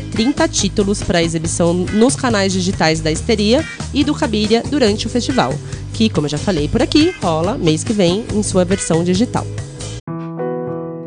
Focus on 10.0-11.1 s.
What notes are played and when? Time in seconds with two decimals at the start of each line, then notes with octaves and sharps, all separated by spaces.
10.07 E3
10.37 B3 F#4 B4
10.67 E3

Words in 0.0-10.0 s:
30 títulos para exibição nos canais digitais da Histeria e do Cabiria durante o festival, que, como eu já falei por aqui, rola mês que vem em sua versão digital.